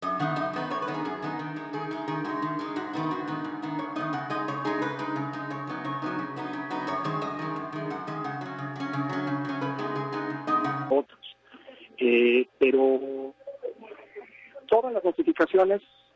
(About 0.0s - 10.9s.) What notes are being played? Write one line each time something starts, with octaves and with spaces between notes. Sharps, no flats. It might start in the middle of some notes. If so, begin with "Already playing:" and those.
F#2 D#5
D#3 B3 D#4 F#5
F#2 D#5
D#3 B3 D#4
F#2 C#5
B4
D#3 B3 D#4
G#4
F#2 G#4
D#3 B3 D#4
D#3
G#3 D#4
D#3 G#4
G#3 D#4
D#3 G#4
G#3 D#4 F#4
D#3
G#3 D#4
G#2 F#4
D#3 B3 D#4
G#2 F#4
D#3 B3 D#4
G#2
D#3 B3 D#4
G#2 C#5
D#3 B3 D#4 D#5
C#3 F#5
G#3 D#4 D#5
C#3 C#5
G#3 D#4 G#4
C#3 B4
G#3 D#4
C#3
G#3 D#4
C#3 C#5
F#3 B3 D#4
C#3 C#5
F#3 B3 D#4
C#3
F#3 B3 D#4
C#3
F#3 B3 D#4
F#2 C#5
D#3 G#3 C#5
F#2 D#5
D#3 G#3
F#2
D#3 G#3
F#2 F#5
D#3 G#3 D#5
C#3 F#5
F#3 C#4
C#3
F#3 C#4
C#3
F#3 C#4
C#3
F#3 C#4
C#3 B4
G#3 B3 D#4 G#4
C#3 G#4
G#3 B3 D#4 G#4
C#3
G#3 B3 D#4 D#5
C#3 F#5